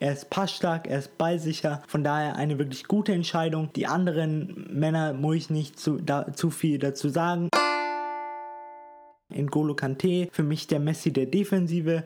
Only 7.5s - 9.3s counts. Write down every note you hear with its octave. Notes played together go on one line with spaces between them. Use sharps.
D4 F4